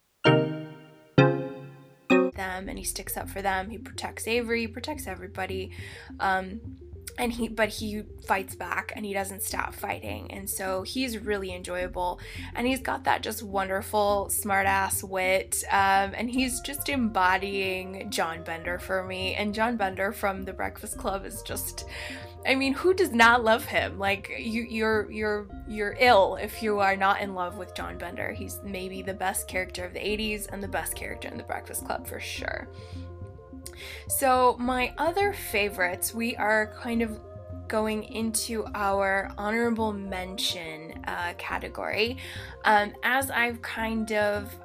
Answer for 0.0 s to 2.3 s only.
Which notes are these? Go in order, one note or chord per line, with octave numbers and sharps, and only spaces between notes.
C3 D#3 A#3 D#4 F6
C#3 F3 C4
F#3 C4 D#6